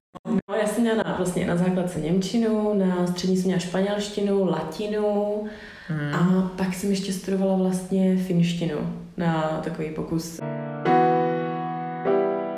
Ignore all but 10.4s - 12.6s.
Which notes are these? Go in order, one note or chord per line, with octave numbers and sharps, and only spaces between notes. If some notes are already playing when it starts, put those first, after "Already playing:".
Already playing: D3 A#3 E4
E3 B3 F#4
G3 B3 E4 G4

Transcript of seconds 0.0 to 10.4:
No, já jsem měla na, vlastně na základce Němčinu, na střední jsem měla španělštinu, latinu hmm. a pak jsem ještě studovala vlastně finštinu na takový pokus,